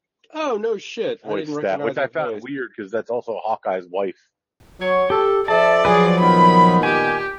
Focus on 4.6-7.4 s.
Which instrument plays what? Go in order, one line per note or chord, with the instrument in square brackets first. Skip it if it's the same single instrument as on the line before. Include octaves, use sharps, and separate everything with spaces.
[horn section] F#3 C#5
[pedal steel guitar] G4 [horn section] A4
[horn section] F3 A4 E5 [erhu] D5 [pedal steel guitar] A5
[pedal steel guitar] F3 F#3 B4 [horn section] G#4
[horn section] A#2 D#3 B3 [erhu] B5
[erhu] G4 [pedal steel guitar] G#5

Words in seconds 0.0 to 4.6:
Oh no shit! I didn't that, which I found voice. weird because that's also Hawkeye's wife